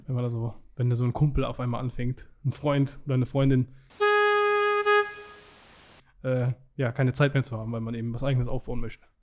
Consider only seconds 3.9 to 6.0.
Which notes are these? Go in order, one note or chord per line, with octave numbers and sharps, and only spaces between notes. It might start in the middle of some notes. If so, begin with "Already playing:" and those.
G#4
G#4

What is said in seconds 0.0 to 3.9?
Wenn man da so, wenn da so ein Kumpel auf einmal anfängt, ein Freund oder eine Freundin,